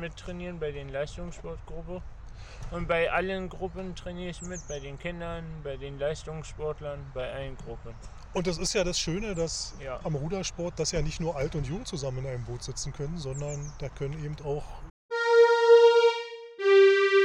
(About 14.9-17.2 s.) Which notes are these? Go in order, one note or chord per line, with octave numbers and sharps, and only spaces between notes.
A#4
G4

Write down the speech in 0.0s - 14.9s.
mittrainieren, bei den Leistungssportgruppen. Und bei allen Gruppen trainiere ich mit, bei den Kindern, bei den Leistungssportlern, bei allen Gruppen. Und das ist ja das Schöne, dass Ja. am Rudersport, dass ja nicht nur alt und jung zusammen in einem Boot sitzen können, sondern da können eben auch